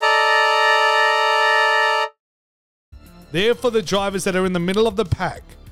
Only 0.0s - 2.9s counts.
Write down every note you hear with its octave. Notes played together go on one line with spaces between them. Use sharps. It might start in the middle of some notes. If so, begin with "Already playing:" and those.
A4 D5 D#5 A#5